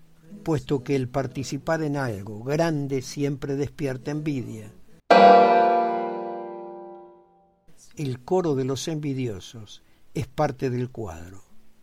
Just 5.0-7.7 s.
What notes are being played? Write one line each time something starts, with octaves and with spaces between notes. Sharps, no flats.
F3 G3 A#3 G4 B4